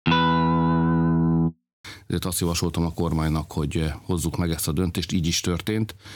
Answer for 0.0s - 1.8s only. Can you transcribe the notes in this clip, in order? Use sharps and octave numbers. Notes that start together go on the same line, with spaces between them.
E2 B4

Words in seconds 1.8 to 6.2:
ezért azt javasoltam a kormánynak, hogy eh, hozzuk meg ezt a döntést, így is történt.